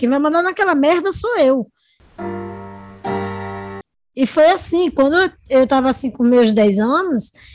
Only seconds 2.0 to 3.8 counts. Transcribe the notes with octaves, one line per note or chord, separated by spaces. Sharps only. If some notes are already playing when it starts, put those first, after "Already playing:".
G2 G3 A#3 F4
G2 G3 A#3 G4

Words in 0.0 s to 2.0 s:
Quem vai mandar naquela merda sou eu.